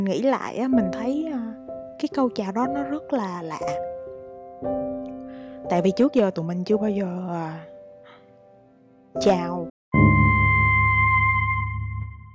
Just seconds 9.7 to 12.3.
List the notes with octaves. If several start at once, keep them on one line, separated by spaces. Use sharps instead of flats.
D2 G#2 C6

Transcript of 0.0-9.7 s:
nghĩ lại á mình thấy à, cái câu chào đó nó rất là lạ. Tại vì trước giờ tụi mình chưa bao giờ à, chào